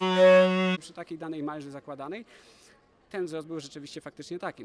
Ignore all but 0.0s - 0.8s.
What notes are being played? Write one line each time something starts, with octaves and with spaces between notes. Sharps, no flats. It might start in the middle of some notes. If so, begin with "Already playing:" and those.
Already playing: F#3
C#5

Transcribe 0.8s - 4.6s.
przy takiej danej marży zakładanej ten wzrost był rzeczywiście faktycznie taki.